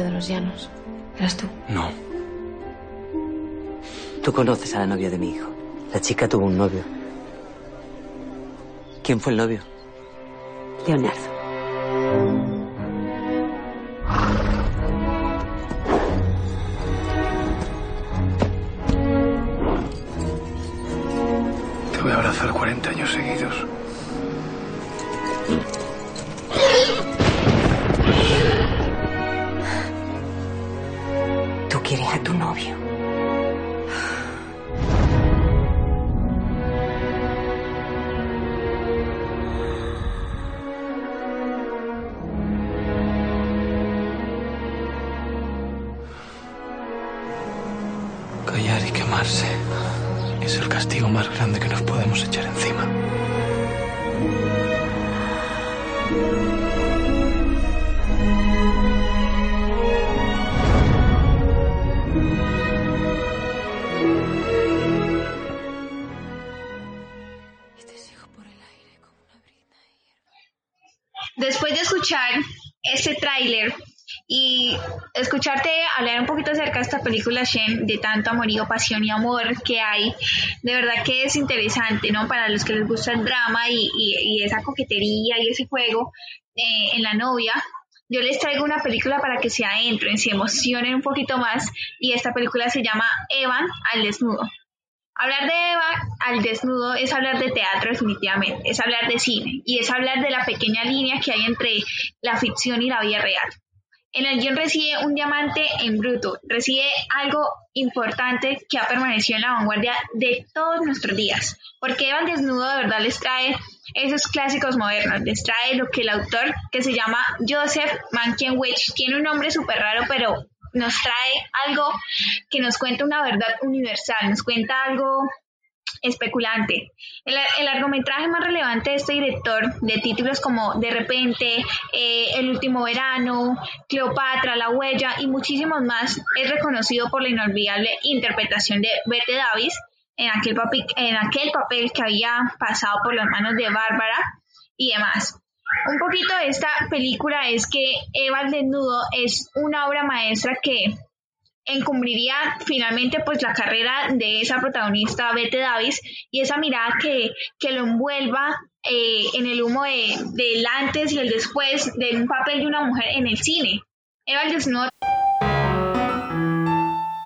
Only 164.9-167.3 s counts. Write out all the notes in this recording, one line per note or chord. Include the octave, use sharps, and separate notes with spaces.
G5
C#2
F#3
B3
E6
E3
A5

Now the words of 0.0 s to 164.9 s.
de los llanos. ¿Eras tú? No. Tú conoces a la novia de mi hijo. La chica tuvo un novio. ¿Quién fue el novio? Leonardo. Te voy a abrazar 40 años seguidos. Tú quieres a tu novio. Más grande que nos podemos echar encima. Después de escuchar ese tráiler Y escucharte hablar un poquito acerca de esta película, Shen, de tanto amorío, pasión y amor que hay, de verdad que es interesante, ¿no? Para los que les gusta el drama y, y, esa coquetería y ese juego eh, en la novia, yo les traigo una película para que se adentren, se emocionen un poquito más y esta película se llama Evan al desnudo. Hablar de Eva al desnudo es hablar de teatro definitivamente, es hablar de cine y es hablar de la pequeña línea que hay entre la ficción y la vida real. En el guion reside un diamante en bruto, reside algo importante que ha permanecido en la vanguardia de todos nuestros días, porque Eva al desnudo de verdad les trae esos clásicos modernos, les trae lo que el autor, que se llama Joseph Mankiewicz, tiene un nombre súper raro, pero nos trae algo que nos cuenta una verdad universal, nos cuenta algo especulante. El, largometraje más relevante de este director, de títulos como De repente, eh, El último verano, Cleopatra, La huella y muchísimos más, es reconocido por la inolvidable interpretación de Bette Davis en aquel, en aquel papel que había pasado por las manos de Bárbara y demás. Un poquito de esta película es que Eva el desnudo es una obra maestra que encubriría finalmente pues la carrera de esa protagonista Bette Davis y esa mirada que, que lo envuelva eh, en el humo de, del antes y el después de un papel de una mujer en el cine. Eva el Desnudo